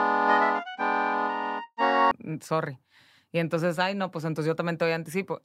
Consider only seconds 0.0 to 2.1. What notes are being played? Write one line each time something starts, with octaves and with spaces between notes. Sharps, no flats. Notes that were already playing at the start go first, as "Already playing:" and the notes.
Already playing: G#3 B3 D4
D#5
E5
F5
F#5
G#3 B3 D4 G5
A#5
A#3 C#4 F#4 A#5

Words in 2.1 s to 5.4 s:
sorry. Y entonces, ay, no, pues entonces yo también te doy anticipo.